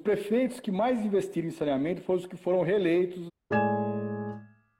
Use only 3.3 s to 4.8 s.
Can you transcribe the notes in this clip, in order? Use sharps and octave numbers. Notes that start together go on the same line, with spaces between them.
A2 G#3 D5 G#5 G#6 E7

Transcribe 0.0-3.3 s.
prefeitos que mais investiram em saneamento foram os que foram reeleitos